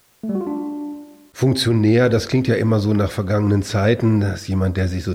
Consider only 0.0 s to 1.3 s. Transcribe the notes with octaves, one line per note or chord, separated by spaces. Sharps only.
A3
G3
F#4
F4
D4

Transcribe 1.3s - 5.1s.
Funktionär, das klingt ja immer so nach vergangenen Zeiten, das ist jemand, der sich so